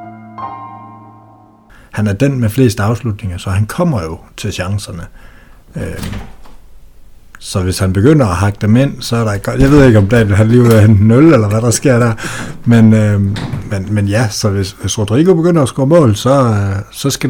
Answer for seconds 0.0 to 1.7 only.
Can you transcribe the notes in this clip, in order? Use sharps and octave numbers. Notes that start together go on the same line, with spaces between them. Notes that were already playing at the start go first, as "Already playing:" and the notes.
Already playing: A2 F5
C6
G5 A#5